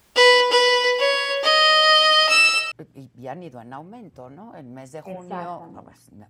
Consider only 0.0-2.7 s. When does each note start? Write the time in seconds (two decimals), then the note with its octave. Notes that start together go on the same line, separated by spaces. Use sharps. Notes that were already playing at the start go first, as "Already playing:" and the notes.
0.16 B4
0.51 B4
0.99 C#5
1.43 D#5
2.28 E6